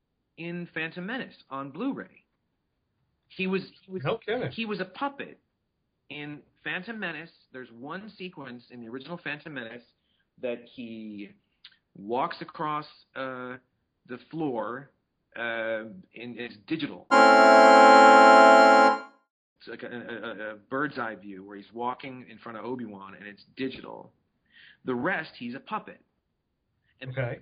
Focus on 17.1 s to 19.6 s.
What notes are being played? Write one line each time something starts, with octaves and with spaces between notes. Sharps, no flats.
A3 C4 C#4 E4 C6 F6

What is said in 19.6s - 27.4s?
It's like a, a, a bird's eye view where he's walking in front of Obi Wan, and it's digital. The rest, he's a puppet. And, Okay.